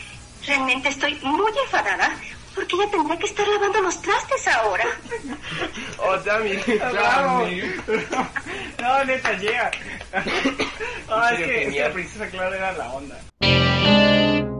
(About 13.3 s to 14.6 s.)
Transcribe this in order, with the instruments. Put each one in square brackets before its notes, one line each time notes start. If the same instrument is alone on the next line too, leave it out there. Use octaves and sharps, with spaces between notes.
[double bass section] F1 [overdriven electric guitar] G3
[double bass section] C#2 C3 G#3 [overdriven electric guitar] D4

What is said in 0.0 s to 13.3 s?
Realmente estoy muy enfadada porque ella tendría que estar lavando los trastes ahora. Oh, Dami. Dami. No, neta, llega. Ah, es que, es que la princesa Clara era la onda.